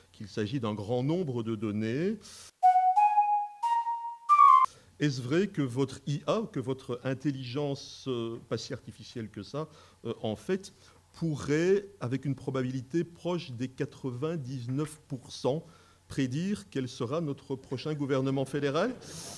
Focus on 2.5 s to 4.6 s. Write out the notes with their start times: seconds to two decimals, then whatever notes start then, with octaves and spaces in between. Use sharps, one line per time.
2.63 F#5
2.96 G#5
3.63 A#5
4.29 D6
4.39 C#6
4.48 C6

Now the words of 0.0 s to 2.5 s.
qu'il s'agit d'un grand nombre de données,